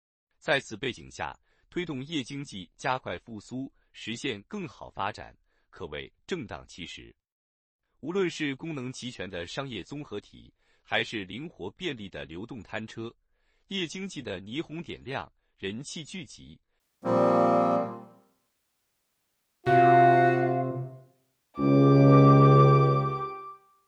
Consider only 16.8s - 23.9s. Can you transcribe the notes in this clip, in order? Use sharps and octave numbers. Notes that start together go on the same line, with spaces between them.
A#2 F3 G3 A#3 C4
C3 F4 F#4 F5
C#2 G4 D6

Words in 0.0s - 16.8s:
在此背景下，推动夜经济加快复苏，实现更好发展，可谓正当其时。无论是功能齐全的商业综合体，还是灵活便利的流动摊车。夜经济的霓虹点亮，人气聚集，